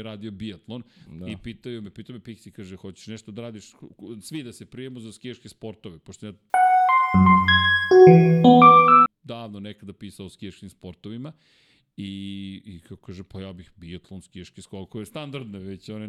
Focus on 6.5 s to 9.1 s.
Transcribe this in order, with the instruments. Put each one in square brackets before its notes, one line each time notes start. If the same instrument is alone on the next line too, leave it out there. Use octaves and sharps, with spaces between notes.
[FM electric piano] F#5
C6
F#2
C6
G#6
F#4
E3
B3
D6
E6